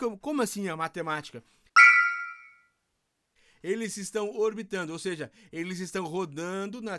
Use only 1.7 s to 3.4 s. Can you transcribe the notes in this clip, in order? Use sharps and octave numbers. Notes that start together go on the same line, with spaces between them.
E6 F6 B6 C#7 D7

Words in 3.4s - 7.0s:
Eles estão orbitando, ou seja, eles estão rodando na